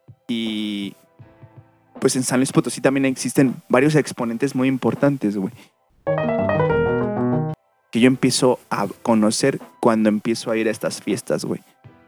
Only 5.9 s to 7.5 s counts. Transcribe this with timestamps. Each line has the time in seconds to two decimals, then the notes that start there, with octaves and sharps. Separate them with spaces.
6.07 D#3 C#5
6.18 D#5
6.23 A#3
6.29 E5
6.39 G2 E5
6.49 D#5
6.54 D#3
6.59 B4
6.70 E1 A#4
6.86 B2
7.01 G#3
7.17 B2
7.32 D#3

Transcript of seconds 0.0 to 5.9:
Y pues en San Luis Potosí también existen varios exponentes muy importantes, güey.